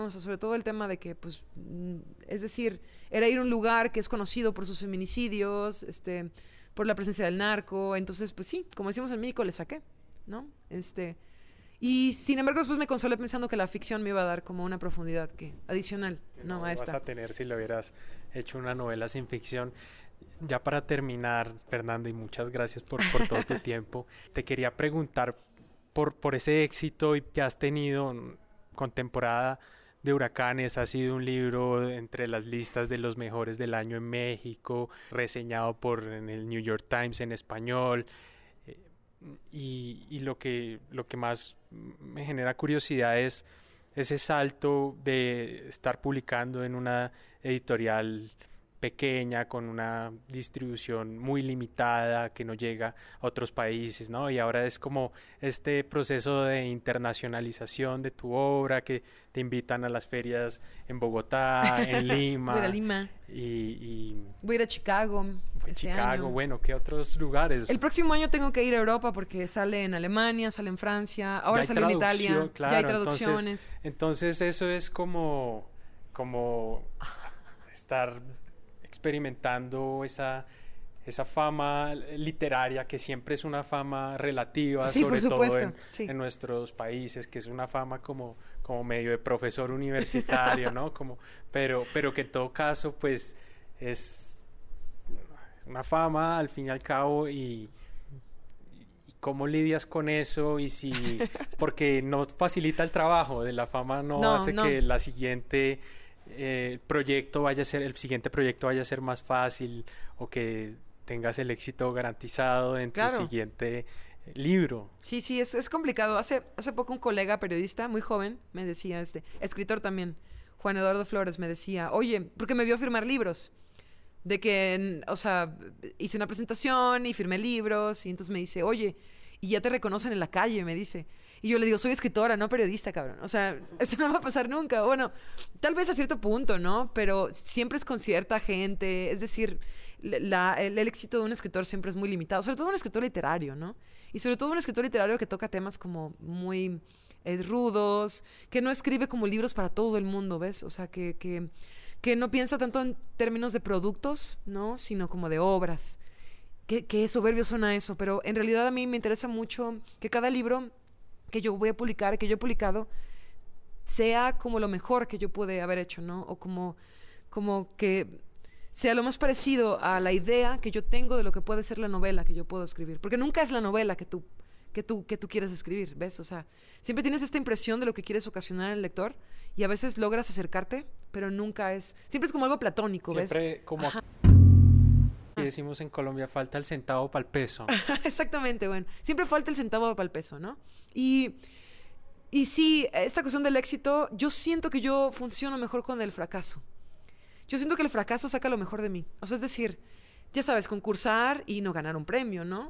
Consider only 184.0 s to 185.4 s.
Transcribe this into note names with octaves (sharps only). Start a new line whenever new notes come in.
F#1 C3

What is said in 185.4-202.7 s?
aquí decimos en Colombia falta el centavo para el peso Exactamente, bueno. Siempre falta el centavo para el peso, ¿no? Y, y sí, esta cuestión del éxito, yo siento que yo funciono mejor con el fracaso. Yo siento que el fracaso saca lo mejor de mí. O sea, es decir, ya sabes, concursar y no ganar un premio, ¿no?